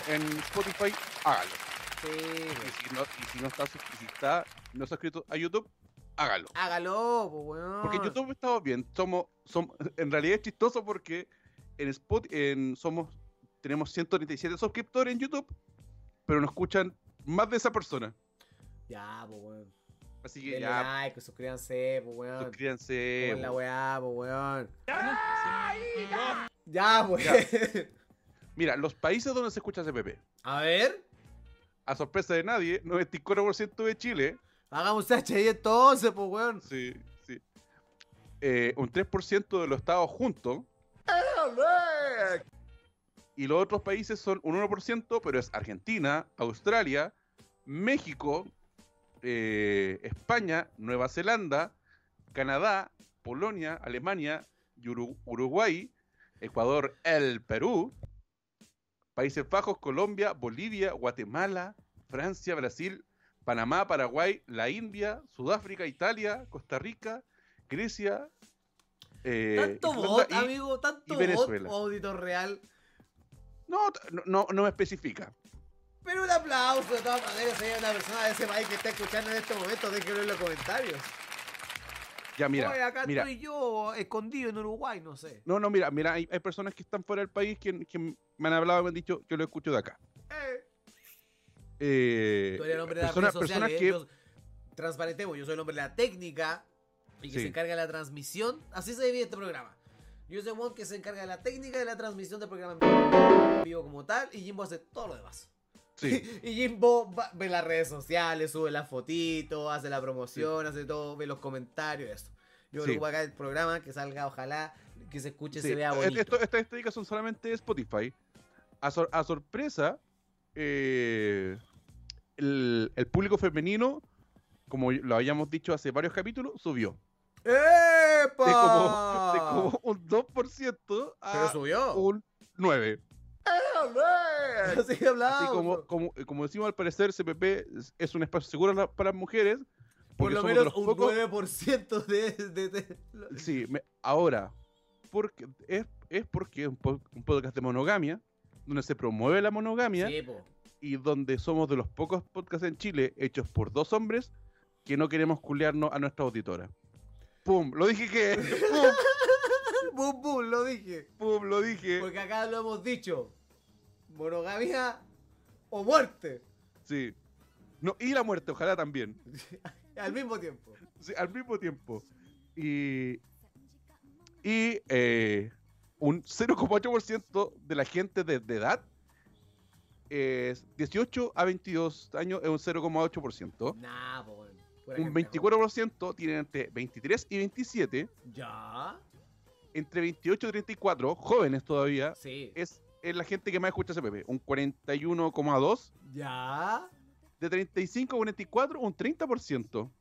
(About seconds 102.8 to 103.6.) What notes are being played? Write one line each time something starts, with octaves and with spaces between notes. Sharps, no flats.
D#3 F#3 A3 B3 D4
F#3 A3 A#3 C4 C#4
G3 G#3 E4